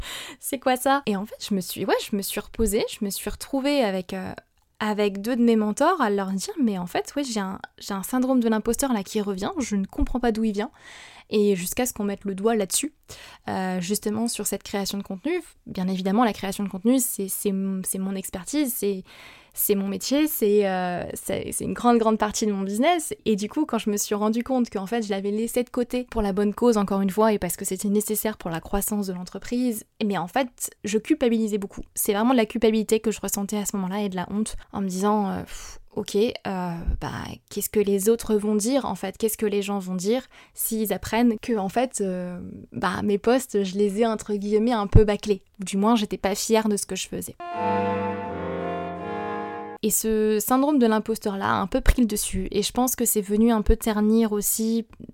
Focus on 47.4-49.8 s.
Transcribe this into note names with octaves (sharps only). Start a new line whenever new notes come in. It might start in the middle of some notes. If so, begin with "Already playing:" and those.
Already playing: F4
G2 E3 A3
F2 C3 D#3
F4
G#2 D#3 G#3 F4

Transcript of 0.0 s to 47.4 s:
C'est quoi ça? Et en fait je me suis ouais je me suis reposée, je me suis retrouvée avec euh, avec deux de mes mentors à leur dire mais en fait ouais j'ai un, un syndrome de l'imposteur là qui revient, je ne comprends pas d'où il vient et jusqu'à ce qu'on mette le doigt là-dessus, euh, justement sur cette création de contenu. Bien évidemment la création de contenu c'est mon expertise, c'est c'est mon métier, euh, c'est une grande grande partie de mon business. Et du coup, quand je me suis rendu compte qu'en fait je l'avais laissé de côté pour la bonne cause encore une fois et parce que c'était nécessaire pour la croissance de l'entreprise, mais en fait je culpabilisais beaucoup. C'est vraiment de la culpabilité que je ressentais à ce moment-là et de la honte en me disant euh, ok, euh, bah, qu'est-ce que les autres vont dire en fait? Qu'est-ce que les gens vont dire s'ils apprennent que en fait, euh, bah, mes posts, je les ai entre guillemets un peu bâclés? Du moins, j'étais pas fière de ce que je faisais.